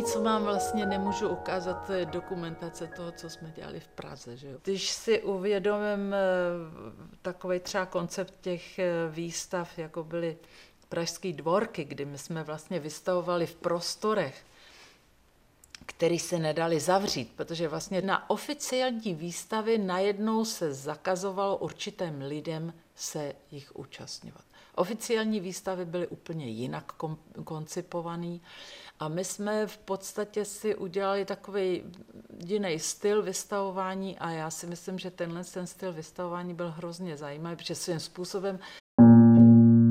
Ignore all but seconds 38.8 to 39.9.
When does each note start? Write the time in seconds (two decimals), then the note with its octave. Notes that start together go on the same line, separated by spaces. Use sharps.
38.99 A#2
39.37 A#2